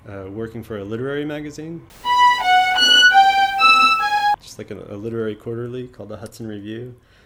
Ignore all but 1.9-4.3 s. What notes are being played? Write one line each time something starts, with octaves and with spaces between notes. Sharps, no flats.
B5
F#5
F#6
G5
E6
G#5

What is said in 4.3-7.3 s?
just like a, a literary quarterly called the Hudson Review,